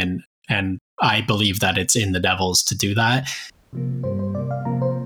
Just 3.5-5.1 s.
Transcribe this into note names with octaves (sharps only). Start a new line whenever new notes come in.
C3 F3 A#3
G2 G3 A#3 C5
C5
C3 A#3 D5
F5
C3 F3 A#3 A#5
C5